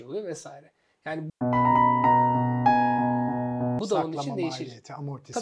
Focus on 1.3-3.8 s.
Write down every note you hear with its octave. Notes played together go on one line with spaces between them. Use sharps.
B2
B5
A#5
B2 B5
B2 A#5
B2
B2 G#5
B2
B2
B2